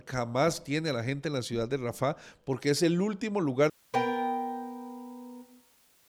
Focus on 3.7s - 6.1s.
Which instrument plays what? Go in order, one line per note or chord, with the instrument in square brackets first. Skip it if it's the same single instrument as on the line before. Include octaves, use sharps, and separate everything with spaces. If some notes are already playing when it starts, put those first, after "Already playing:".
[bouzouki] B3 A#4 G5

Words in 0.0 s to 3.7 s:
Jamás tiene a la gente en la ciudad de Rafah porque es el último lugar